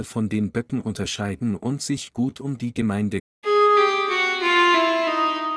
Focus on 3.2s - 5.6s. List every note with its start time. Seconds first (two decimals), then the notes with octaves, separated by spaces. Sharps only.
3.44 G#4
3.77 G4
4.10 F#4
4.42 F4
4.74 E4
5.07 D#4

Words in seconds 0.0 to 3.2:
von den Böcken unterscheiden und sich gut um die Gemeinde